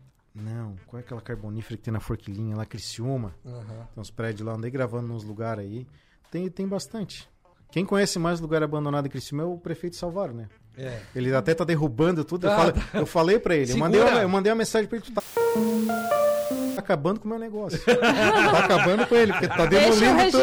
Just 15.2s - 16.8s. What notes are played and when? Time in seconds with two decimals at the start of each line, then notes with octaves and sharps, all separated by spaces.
15.37 A#4
15.55 A3
15.89 F5
16.11 D5
16.51 C4